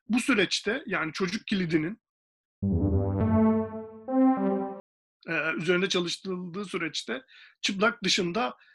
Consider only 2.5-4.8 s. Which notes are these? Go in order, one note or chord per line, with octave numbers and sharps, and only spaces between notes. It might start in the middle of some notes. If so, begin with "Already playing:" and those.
G2
E2
G2
G2
A3
C4
G3
G3